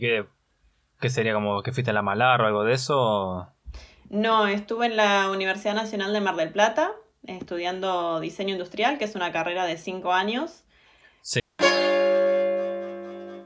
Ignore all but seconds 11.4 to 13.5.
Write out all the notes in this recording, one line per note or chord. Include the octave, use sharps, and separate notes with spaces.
G2 F4 C#5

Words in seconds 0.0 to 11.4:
qué, qué sería como que fuiste a la Malar o algo de eso? No, estuve en la Universidad Nacional de Mar del Plata estudiando diseño industrial, que es una carrera de cinco años. Sí.